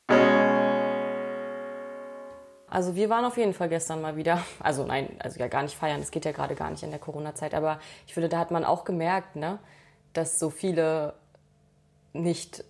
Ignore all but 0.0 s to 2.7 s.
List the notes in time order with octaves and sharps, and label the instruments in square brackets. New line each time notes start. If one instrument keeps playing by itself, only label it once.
[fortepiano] B2 G#3 C#4